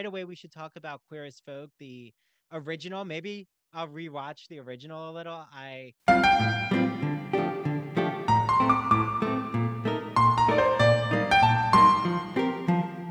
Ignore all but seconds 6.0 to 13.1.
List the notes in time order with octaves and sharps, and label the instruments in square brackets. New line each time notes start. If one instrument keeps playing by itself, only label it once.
[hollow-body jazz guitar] G3 C4 F4 [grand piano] F5
[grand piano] G5
[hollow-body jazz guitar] A2
G3 C4 F4
D3
F3 A3 D4 G4
D3
F3 A3 D4 G4
[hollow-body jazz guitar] A2 [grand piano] A#5
[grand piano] C6
[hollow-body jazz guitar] A3 C4
[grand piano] D6
[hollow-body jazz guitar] A2 [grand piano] D6
[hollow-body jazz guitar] A3 C4
A#2
A3 D#4 A#4
[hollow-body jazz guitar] A#2 [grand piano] C6
[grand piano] A#5
[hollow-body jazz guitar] A3 D#4 A#4 [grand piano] D5
[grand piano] C5
[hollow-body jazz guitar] A#2 [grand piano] D5
[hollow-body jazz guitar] G3 A#3 D#4
[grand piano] G5
[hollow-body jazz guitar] A#2 [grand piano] A5
[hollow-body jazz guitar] G3 A#3 D#4 [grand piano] C6
[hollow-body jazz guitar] F3
C4 G4 A#4
F3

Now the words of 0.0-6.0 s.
away we should talk about Queer as Folk, the original. Maybe I'll rewatch the original a little. I